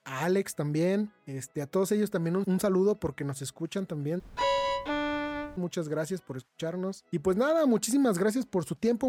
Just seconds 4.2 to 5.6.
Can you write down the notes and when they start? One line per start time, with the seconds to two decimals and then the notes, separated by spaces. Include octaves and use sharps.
4.37 C#5 B5
4.86 D4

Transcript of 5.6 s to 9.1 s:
muchas gracias por escucharnos. Y pues nada, muchísimas gracias por su tiempo,